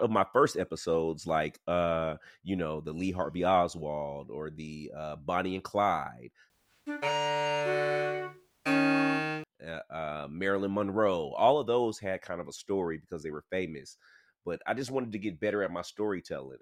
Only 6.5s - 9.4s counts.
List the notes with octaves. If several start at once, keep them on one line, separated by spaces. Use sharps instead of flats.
D4
D3 A#5
F#4
D#3 C#4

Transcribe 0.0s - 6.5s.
of my first episodes like uh you know the lee harvey oswald or the uh bonnie and clyde